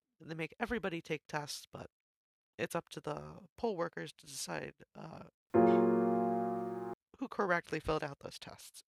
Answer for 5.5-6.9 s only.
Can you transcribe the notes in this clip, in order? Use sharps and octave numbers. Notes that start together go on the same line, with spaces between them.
A#2 F#3 A#3 F4 G#4